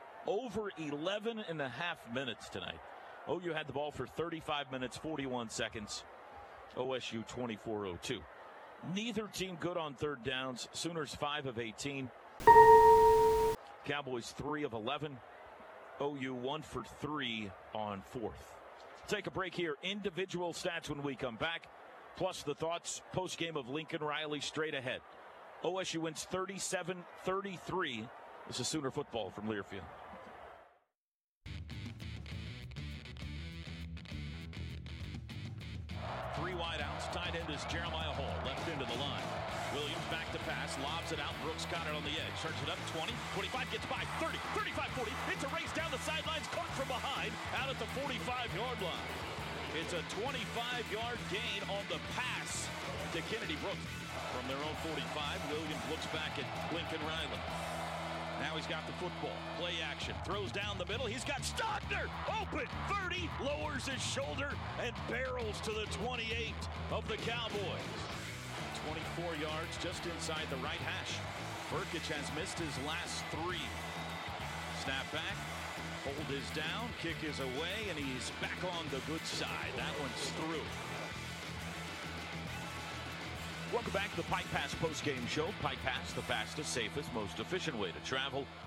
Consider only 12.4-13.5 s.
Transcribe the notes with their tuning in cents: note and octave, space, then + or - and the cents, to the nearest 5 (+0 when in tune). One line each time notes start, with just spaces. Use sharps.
A4 +0 A#5 +0